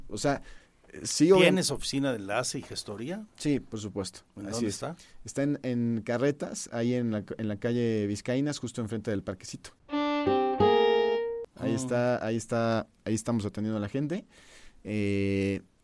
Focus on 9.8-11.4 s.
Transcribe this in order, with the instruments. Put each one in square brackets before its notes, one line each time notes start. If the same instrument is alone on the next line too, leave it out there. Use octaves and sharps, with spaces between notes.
[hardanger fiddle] D4
[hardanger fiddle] C4 [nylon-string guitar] G4
[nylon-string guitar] A3 A#3 G#4 [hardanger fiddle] A#4